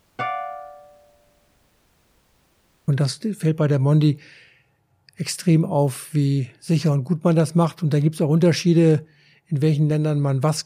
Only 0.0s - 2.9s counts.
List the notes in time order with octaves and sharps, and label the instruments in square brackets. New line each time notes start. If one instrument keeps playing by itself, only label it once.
[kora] D5 F5 F#5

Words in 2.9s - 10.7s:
und das fällt bei der Mondi extrem auf, wie sicher und gut man das macht. Und da gibt es auch Unterschiede, in welchen Ländern man was